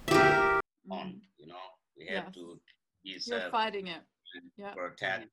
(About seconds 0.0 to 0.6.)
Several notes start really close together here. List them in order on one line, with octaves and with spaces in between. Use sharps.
E5 G4 A#4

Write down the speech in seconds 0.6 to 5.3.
on. Mm. You know, we have Yes. to be You're fighting it. Yeah. protect.